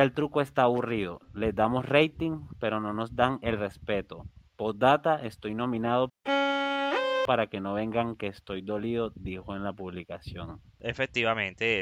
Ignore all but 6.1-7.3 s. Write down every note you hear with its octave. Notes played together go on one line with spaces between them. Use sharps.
C#4
C5